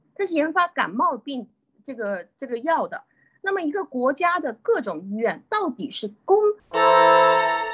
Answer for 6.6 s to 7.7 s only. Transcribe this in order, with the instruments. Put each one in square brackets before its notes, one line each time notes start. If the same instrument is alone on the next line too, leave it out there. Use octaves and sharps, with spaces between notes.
[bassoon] E3 [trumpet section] E4 C5 [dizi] A4 [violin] A#5